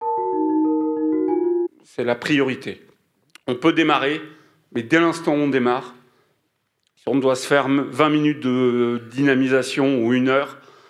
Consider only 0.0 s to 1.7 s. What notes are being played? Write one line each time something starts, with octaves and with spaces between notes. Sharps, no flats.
A#4 A5
F#4
D#4
D#4
A#4
A#4
D#4
F#4
F4 G#5
F4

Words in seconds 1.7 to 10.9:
la priorité. On peut démarrer, mais dès l'instant où on démarre, si on doit se faire 20 minutes de dynamisation ou une heure,